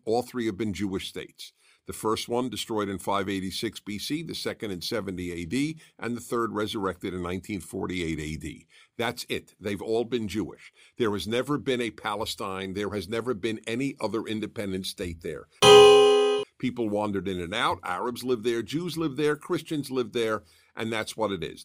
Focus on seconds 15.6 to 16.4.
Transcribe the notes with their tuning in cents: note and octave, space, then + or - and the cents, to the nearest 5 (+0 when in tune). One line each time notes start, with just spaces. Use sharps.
C4 +0 G#4 +0 B4 +0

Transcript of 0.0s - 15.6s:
All three have been Jewish states. The first one destroyed in 586 BC, the second in 70 AD, and the third resurrected in 1948 AD. That's it. They've all been Jewish. There has never been a Palestine. There has never been any other independent state there.